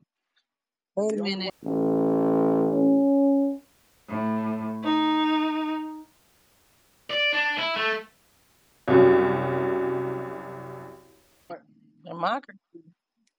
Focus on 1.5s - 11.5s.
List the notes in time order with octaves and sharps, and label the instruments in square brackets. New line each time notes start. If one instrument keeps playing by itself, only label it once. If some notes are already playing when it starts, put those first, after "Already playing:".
[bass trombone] A1
[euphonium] C#4
[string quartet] A2
D#4
[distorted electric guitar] D5
D4
E4
A3
[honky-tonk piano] C2 F#2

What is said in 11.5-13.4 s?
way, Democracy.